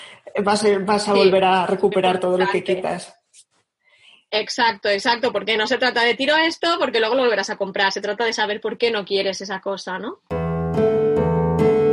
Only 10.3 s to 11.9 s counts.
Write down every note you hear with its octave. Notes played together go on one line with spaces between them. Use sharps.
E2
D3 A3
E2
D3 A3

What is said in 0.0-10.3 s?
vas, vas a, volver a recuperar todo lo que quitas. Exacto, exacto, porque no se trata de tiro esto porque luego lo volverás a comprar, se trata de saber por qué no quieres esa cosa, ¿no?